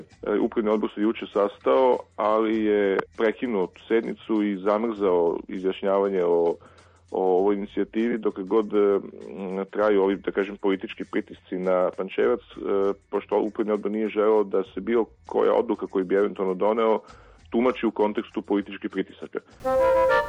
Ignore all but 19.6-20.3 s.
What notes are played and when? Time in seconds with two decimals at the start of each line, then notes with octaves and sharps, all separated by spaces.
19.64 C4 C5
19.79 E4 A#4
19.94 E4
20.08 A#4 D5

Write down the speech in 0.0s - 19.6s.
E, upravni odbor se juče sastao, ali je prekinuo sednicu i zamrzao izjašnjavanje o o ovoj inicijativi dok god e, traju ovi, da kažem, politički pritisci na Pančevac, e, pošto upravni odbor nije želeo da se bilo koja odluka koju bi eventualno doneo tumači u kontekstu političkih pritisaka.